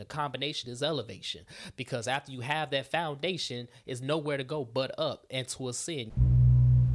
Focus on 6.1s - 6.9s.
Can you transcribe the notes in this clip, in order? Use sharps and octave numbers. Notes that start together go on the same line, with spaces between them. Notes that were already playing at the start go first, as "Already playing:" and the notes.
B1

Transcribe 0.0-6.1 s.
The combination is elevation elevation because after you have that foundation is nowhere to go but up and to ascend